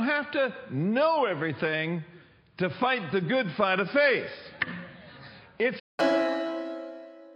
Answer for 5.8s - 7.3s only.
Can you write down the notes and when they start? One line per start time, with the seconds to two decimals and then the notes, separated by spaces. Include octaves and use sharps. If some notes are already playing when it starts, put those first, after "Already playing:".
5.99 C4 C#4 E4